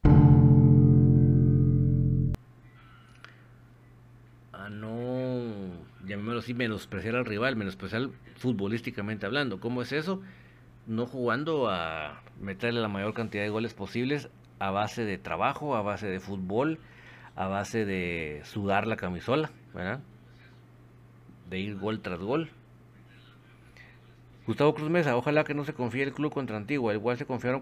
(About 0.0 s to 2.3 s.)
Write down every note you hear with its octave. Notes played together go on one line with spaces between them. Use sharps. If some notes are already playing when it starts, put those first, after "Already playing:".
F1 D3